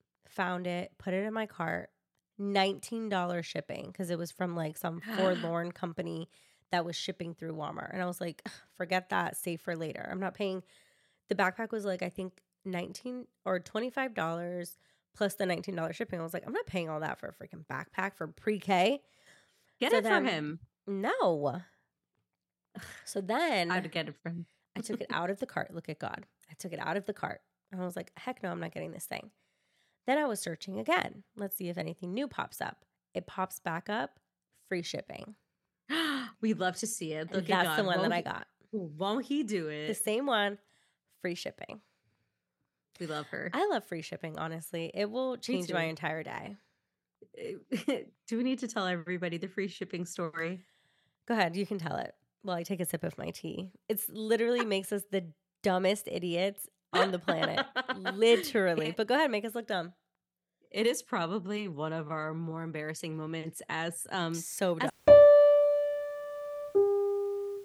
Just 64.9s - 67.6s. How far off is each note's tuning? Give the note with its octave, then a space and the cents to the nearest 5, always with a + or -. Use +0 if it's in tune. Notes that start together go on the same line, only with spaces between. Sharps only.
D5 -15
G4 +45